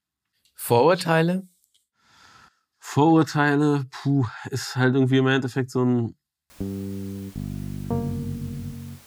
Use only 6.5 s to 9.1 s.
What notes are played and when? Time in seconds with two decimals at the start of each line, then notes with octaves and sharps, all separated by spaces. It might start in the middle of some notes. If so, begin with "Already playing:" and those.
6.60 G2
7.36 G1
7.91 F#2 C#3 A#3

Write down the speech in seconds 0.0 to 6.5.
Vorurteile? Vorurteile, puh, ist halt irgendwie im Endeffekt so ein